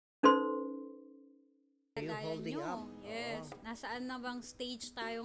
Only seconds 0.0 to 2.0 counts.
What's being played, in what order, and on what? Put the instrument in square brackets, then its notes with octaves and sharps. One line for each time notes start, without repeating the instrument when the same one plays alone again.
[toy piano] C#4 D#4 A4 B4 C5 C6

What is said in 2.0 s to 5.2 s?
you kalagayan holding nyo? up? Yes. Oo. Nasaan na bang stage tayo